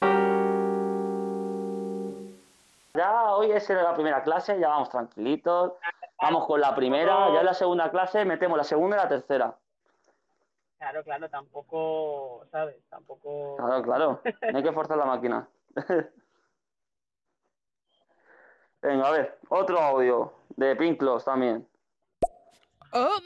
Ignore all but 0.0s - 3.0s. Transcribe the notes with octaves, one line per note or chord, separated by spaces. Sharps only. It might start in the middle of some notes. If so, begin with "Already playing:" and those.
G3 C#4 F#4 G4 A#4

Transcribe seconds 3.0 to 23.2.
ya hoy es la primera clase, ya vamos tranquilitos, vamos con la primera, ya en la segunda clase metemos la segunda y la tercera. Claro, claro, tampoco, ¿sabes? Tampoco. Claro, claro, no hay que forzar la máquina. Venga, a ver, otro audio de Pinklos también. Oh